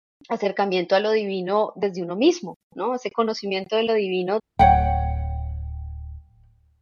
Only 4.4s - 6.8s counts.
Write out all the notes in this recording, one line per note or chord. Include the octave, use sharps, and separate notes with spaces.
D1 C#5 F#5 G5